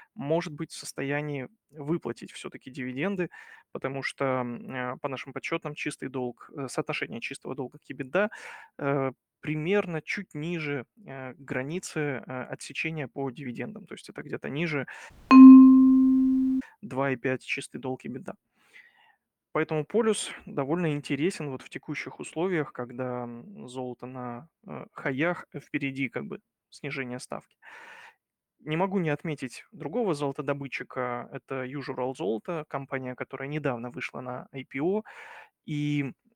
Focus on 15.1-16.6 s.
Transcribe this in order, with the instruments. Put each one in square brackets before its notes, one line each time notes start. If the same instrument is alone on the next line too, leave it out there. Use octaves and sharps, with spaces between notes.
[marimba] C4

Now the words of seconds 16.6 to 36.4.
2,5 чистый долг EBITDA. Поэтому полюс довольно интересен вот в текущих условиях, когда золото на хаях, впереди как бы снижение ставки. Не могу не отметить другого золотодобытчика, это Usual Золото, компания, которая недавно вышла на IPO. И